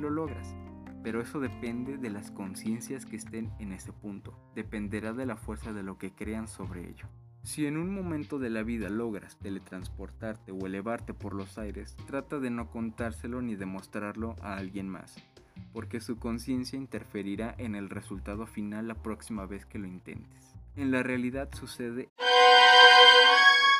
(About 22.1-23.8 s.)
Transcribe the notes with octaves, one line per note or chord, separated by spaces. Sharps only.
B4 F#5 A#5 C6 G6
C#6 G#6